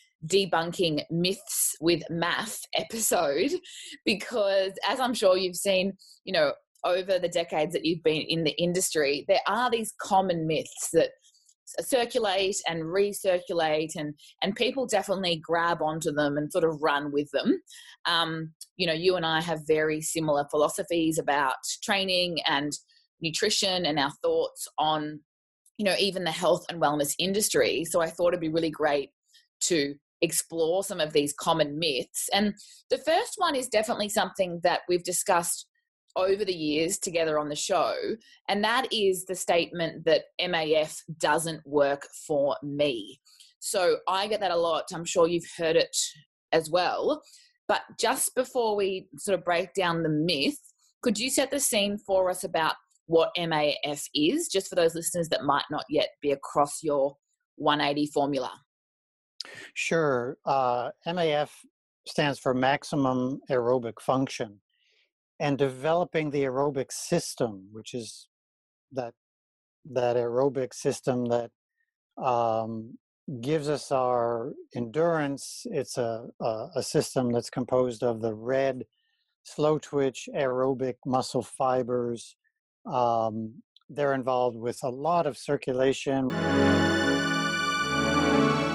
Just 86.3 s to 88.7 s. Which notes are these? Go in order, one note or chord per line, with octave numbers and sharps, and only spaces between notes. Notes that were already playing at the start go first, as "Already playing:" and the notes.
Already playing: F#2 E3 G#3 C#4 F#6 A6
D6 F#6
E2 D3 A3 C#4 D6 F#6
C#6 E6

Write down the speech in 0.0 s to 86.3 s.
debunking myths with MAF episode because as I'm sure you've seen, you know, over the decades that you've been in the industry, there are these common myths that circulate and recirculate and and people definitely grab onto them and sort of run with them. Um, you know you and i have very similar philosophies about training and nutrition and our thoughts on you know even the health and wellness industry. So i thought it'd be really great to explore some of these common myths. And the first one is definitely something that we've discussed over the years together on the show, and that is the statement that MAF doesn't work for me. So I get that a lot. I'm sure you've heard it as well. But just before we sort of break down the myth, could you set the scene for us about what MAF is, just for those listeners that might not yet be across your 180 formula? Sure. Uh, MAF stands for maximum aerobic function and developing the aerobic system, which is that that aerobic system that um, gives us our endurance. It's a, a, a system that's composed of the red, slow twitch aerobic muscle fibers. Um, they're involved with a lot of circulation.